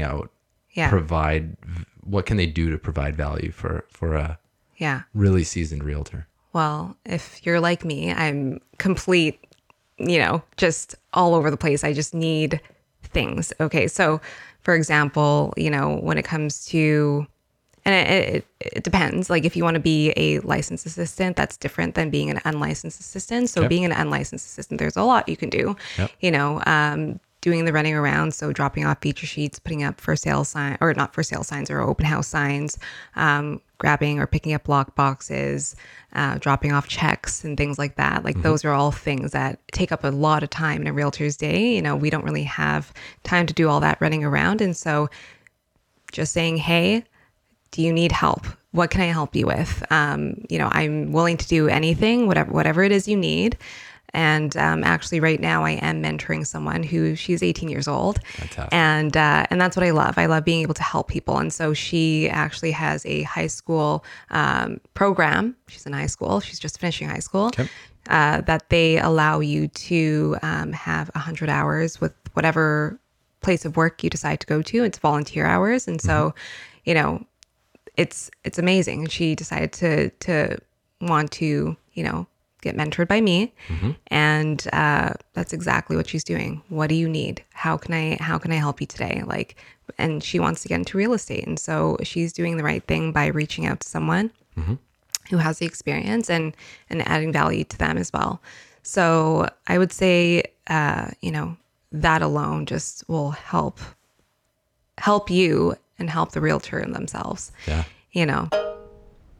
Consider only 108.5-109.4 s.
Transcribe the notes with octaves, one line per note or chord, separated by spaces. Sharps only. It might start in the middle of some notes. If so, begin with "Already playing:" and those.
G#3 A#4 D#5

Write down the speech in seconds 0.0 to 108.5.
out yeah, provide what can they do to provide value for for a yeah. really seasoned realtor? Well, if you're like me, I'm complete, you know, just all over the place. I just need things. Okay. So, for example, you know, when it comes to, and it, it, it depends. Like, if you want to be a licensed assistant, that's different than being an unlicensed assistant. So, Okay. being an unlicensed assistant, there's a lot you can do. Yep. You know, um, doing the running around, so dropping off feature sheets, putting up for sale sign or not for sale signs or open house signs, um, grabbing or picking up lock boxes, uh, dropping off checks and things like that. Like those are all things that take up a lot of time in a realtor's day. You know, we don't really have time to do all that running around, and so just saying, hey, do you need help? What can I help you with? Um, you know, I'm willing to do anything, whatever whatever it is you need. And um, actually, right now, I am mentoring someone who she's 18 years old, Fantastic. and uh, and that's what I love. I love being able to help people. And so she actually has a high school um, program. She's in high school. She's just finishing high school. Okay. Uh, that they allow you to um, have 100 hours with whatever place of work you decide to go to. It's volunteer hours, and so, you know, it's it's amazing. And she decided to to want to you know get mentored by me, and uh, that's exactly what she's doing. What do you need? How can I how can I help you today? Like, and she wants to get into real estate, and so she's doing the right thing by reaching out to someone who has the experience and and adding value to them as well. So I would say, uh, you know, that alone just will help help you and help the realtor in themselves. Yeah. You know,